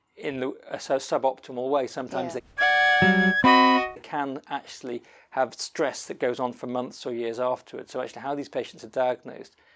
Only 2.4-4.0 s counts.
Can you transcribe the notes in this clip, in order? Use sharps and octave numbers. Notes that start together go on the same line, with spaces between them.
D5 F#5 G#6
F#3 G3
C4 F#4 D#5 B5